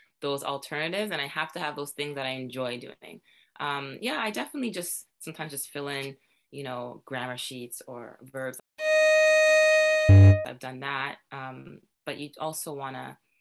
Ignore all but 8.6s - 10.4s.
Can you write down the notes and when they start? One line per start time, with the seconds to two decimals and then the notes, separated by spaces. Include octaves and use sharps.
8.82 D#5
10.09 G2